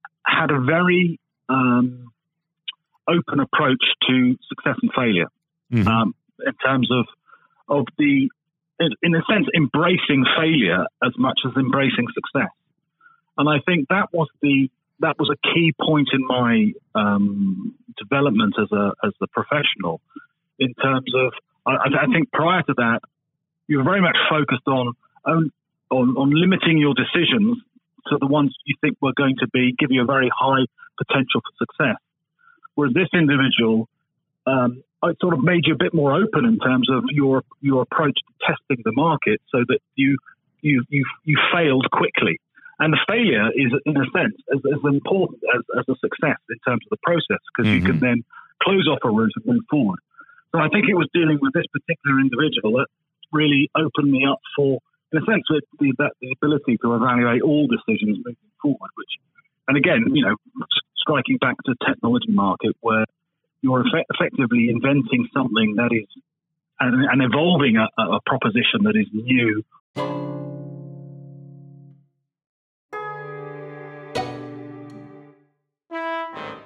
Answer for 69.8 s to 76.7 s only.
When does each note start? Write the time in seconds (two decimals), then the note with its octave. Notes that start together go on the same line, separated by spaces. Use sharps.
69.96 C#3 F3 D4 G#4 C5 B5
72.93 D3 G4 G#4 B4
74.15 B2 D4 F#4 B4 D#5 F#5
75.91 E4
76.33 A1 D2 G#2 D#3 G3 C4